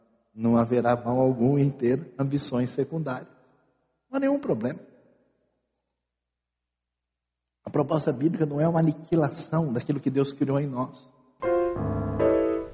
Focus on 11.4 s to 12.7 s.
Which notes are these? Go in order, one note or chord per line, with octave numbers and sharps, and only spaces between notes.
F4 F#4 C5 C6
G#1 D2
E4 G4 A4 B4 C#5 D#5